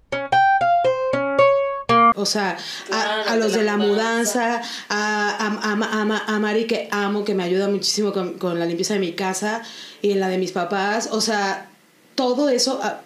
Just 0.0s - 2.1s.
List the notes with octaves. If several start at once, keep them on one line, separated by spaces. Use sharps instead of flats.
C#4
G5
F5
C5
C#4
C#5
A#3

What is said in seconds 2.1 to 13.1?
O sea, a- Claro, a, los de de la mudanza, a, a, a, a- a Mari que amo, que me ayuda muchísimo con, con la limpieza de mi casa y en la de mis papás. O sea, todo eso...